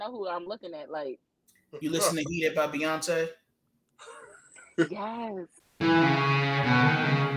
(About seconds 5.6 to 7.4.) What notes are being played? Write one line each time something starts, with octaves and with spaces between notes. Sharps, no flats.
E3
C#3
B2
D#3
C#3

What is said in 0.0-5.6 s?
know who I'm looking at. Like, you listen to Heated by Beyonce. Yes.